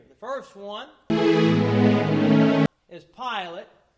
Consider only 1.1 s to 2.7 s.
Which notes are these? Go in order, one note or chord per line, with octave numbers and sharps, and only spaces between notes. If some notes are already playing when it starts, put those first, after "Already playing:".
Already playing: E3 A3 E4 G#4
A2 G#3 B3
D#3 A3 C#4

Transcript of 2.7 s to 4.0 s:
is Pilate,